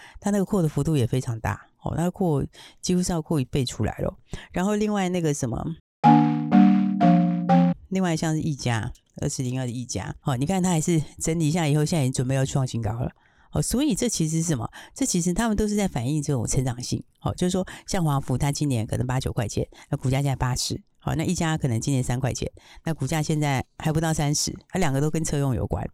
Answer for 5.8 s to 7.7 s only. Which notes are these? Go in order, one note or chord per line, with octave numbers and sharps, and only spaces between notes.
D#3 A#3 D4 G#5
G3 A#3 D4
F3 A#3 D4 F5
F3 C4 G5